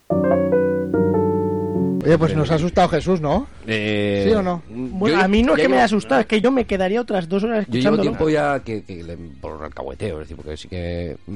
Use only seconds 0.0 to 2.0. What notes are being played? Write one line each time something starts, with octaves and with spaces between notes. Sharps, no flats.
F#2 D#3 F#3 D5
C5
C#5
B4
G2 D#3 F#3 A#4
A4
C#3 F#3